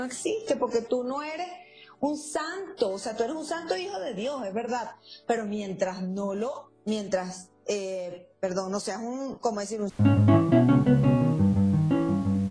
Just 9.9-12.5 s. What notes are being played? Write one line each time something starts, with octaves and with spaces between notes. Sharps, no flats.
G#2
C#4
G#2
C#4 E4
E3
B2 C#4 E4
C#2 C#4
C#2 B3
B2 C#4
D#3
G2
G2
D#3
E3 C#4
G2
G2